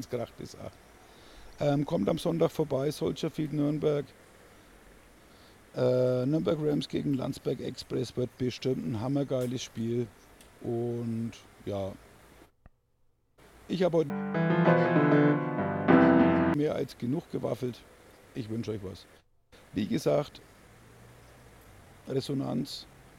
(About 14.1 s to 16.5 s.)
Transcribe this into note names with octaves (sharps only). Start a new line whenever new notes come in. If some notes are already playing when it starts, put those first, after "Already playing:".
Already playing: G2 D3 G3
E3
F3
B2 E3 B3 F4 C5
E3
D3
D3
G2
C2 F2 C3 E3 B3 E4
F2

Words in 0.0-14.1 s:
es kracht ist. Ähm, kommt am Sonntag vorbei, Soldier Field Nürnberg. Äh, Nürnberg Rams gegen Landsberg Express wird bestimmt ein hammergeiles Spiel. Und ja, ich habe heute